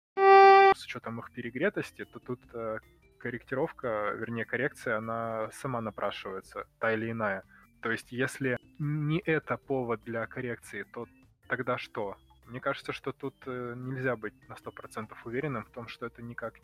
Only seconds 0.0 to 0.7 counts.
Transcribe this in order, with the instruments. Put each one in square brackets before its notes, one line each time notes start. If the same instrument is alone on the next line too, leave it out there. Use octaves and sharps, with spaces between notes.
[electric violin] G4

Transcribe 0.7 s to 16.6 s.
с учетом их перегретости, то тут э, корректировка, вернее, коррекция, она сама напрашивается, та или иная. То есть, если не это повод для коррекции, то тогда что? Мне кажется, что тут э, нельзя быть на 100% уверенным в том, что это никак